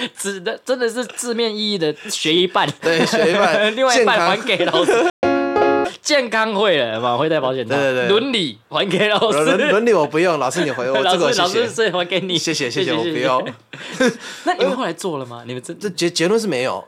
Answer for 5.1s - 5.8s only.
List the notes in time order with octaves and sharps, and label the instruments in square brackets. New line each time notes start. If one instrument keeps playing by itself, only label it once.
[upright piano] C#4 F4
G#4
C#4 F4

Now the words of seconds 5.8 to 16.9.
健康会了嘛？会带保险套，对对对。伦理还给老师，伦理我不用，老师你回我这个老师所以还给你，谢谢谢谢我不用。那你们后来做了吗？你们这这结结论是没有。